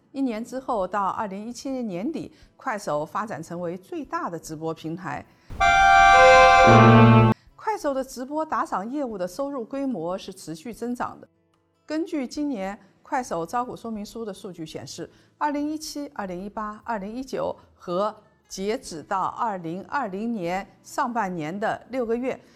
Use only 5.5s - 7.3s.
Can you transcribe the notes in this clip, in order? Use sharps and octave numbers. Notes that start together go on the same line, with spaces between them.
F5 G5 D6
C5
A#2 A3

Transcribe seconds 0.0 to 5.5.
一年之后，到二零一七年年底，快手发展成为最大的直播平台。